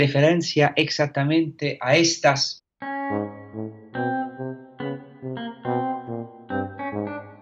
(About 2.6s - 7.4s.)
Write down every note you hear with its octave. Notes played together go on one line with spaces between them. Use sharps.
C#4
G#2
A2
B2 C4
C3
C#3 B3
C3
A#3
B2 C4
A#2
G2 C4
C#4
G#2
D4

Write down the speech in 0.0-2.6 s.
referencia exactamente a estas,